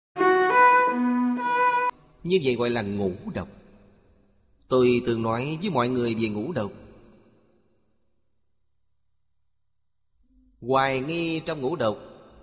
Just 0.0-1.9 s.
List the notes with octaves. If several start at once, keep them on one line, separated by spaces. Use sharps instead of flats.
F#4
B4
B3
B4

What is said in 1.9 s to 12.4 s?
Như vậy gọi là ngũ độc. Tôi thường nói với mọi người về ngũ độc. Hoài nghi trong ngũ độc